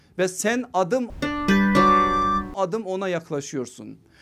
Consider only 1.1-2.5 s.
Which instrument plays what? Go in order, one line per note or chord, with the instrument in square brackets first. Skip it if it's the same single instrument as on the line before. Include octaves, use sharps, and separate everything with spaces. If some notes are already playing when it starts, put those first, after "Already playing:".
[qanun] D4
[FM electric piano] G3 G6 A6 [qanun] B4
[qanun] F#3 D4 [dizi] D6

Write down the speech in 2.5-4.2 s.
adım ona yaklaşıyorsun.